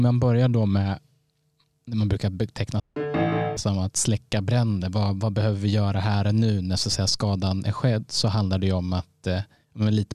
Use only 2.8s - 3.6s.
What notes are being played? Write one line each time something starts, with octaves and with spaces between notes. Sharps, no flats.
D3
A1
D3